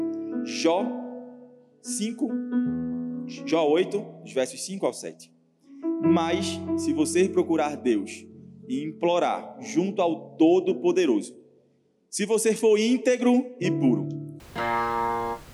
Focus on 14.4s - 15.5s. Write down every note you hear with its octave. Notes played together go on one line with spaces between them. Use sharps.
A#2 A#3